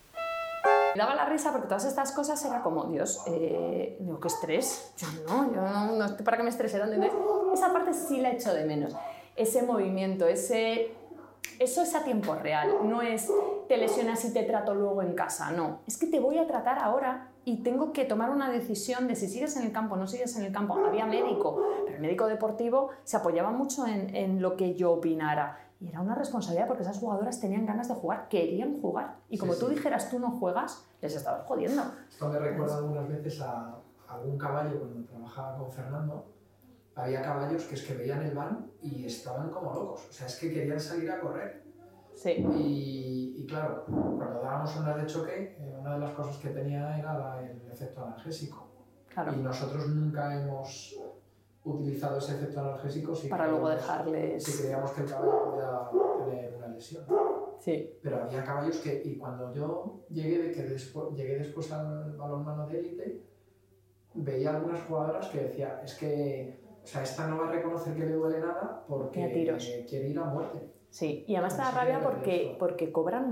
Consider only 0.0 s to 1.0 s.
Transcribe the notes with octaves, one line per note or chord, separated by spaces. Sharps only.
E5
G#4 C#5 F5 G5 A5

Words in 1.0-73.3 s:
daba la risa porque todas estas cosas era como, Dios, eh, digo, qué estrés. Yo no, yo no, no estoy para que me estrese tanto. Entonces, esa parte sí la echo de menos. Ese movimiento, ese eso es a tiempo real, no es te lesionas y te trato luego en casa, no. Es que te voy a tratar ahora y tengo que tomar una decisión de si sigues en el campo o no sigues en el campo. Había médico, pero el médico deportivo se apoyaba mucho en, en lo que yo opinara. Y era una responsabilidad porque esas jugadoras tenían ganas de jugar, querían jugar. Y como Sí, tú sí. dijeras, tú no juegas, les estabas jodiendo. Esto me recuerda algunas veces a algún caballo cuando trabajaba con Fernando. Había caballos que es que veían el van y estaban como locos. O sea, es que querían salir a correr. Sí, Y, y claro, cuando dábamos unas de choque, eh, una de las cosas que tenía era el efecto analgésico. claro. Y nosotros nunca hemos utilizado ese efecto analgésico si Para luego dejarles- Si creíamos que el caballo podía tener una lesión. Sí, Pero había caballos que, y cuando yo llegué, que después, llegué después al balonmano de élite, veía algunas jugadoras que decía, es que, o sea, esta no va a reconocer que le duele nada porque quiere ir a muerte. Sí, y además te da rabia porque, porque cobran